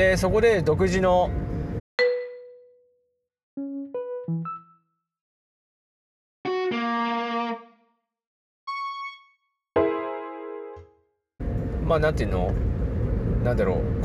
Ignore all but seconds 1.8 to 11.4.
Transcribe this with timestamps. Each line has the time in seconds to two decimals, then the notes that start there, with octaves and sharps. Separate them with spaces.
1.99 B4
3.57 C#4
3.94 B4
4.28 E3
4.45 E6
6.46 F#4
6.72 A#3
8.67 C#6
9.76 E4 G#4 A#4 C5